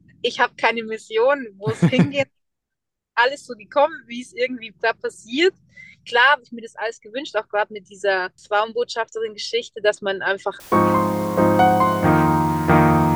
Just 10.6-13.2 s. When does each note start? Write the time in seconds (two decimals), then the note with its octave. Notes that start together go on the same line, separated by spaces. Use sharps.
10.72 G#2 F3 C4 D#4 C#6
10.94 C6
11.37 G#2 F3 C4 D#4
11.59 F#5
11.80 C6
12.03 F2 D#3 A#3 D#4
12.68 F2 D#3 A#3 D#4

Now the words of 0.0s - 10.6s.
ich habe keine Mission, wo es hingeht alles so gekommen, wie es irgendwie da passiert. Klar habe ich mir das alles gewünscht, auch gerade mit dieser Frauenbotschafterin-Geschichte, dass man einfach